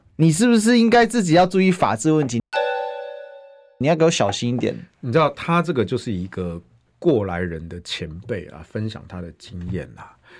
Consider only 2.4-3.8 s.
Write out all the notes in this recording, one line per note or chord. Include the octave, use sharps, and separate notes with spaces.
B4 C#5 D5 G5 A5 F#6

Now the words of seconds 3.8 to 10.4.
你要给我小心一点。你知道他这个就是一个过来人的前辈啊，分享他的经验啦，